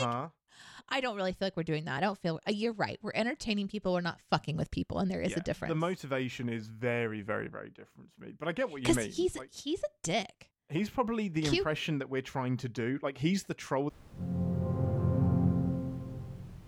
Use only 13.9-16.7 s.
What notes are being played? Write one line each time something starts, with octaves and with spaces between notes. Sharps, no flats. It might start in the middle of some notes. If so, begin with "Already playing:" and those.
F#1 F2 A2 C3 F3 C4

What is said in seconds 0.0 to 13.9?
uh-huh. I don't really feel like we're doing that. I don't feel uh, you're right. We're entertaining people. We're not fucking with people, and there is Yeah, a difference. The motivation is very, very, very different to me. But I get what you mean. he's Like, he's a dick. He's probably the Cute- impression that we're trying to do. Like he's the troll